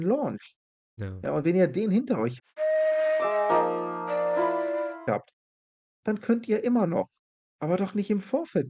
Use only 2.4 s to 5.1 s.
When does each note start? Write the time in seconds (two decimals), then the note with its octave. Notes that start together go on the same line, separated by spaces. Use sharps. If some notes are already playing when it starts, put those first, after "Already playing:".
2.58 D#5
3.20 G#3 E5 D6
3.49 F3 A#3 D#4
4.09 D5
4.36 E4 F4 B5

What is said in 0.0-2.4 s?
Launch. Ja. Ja, und wenn ihr den hinter euch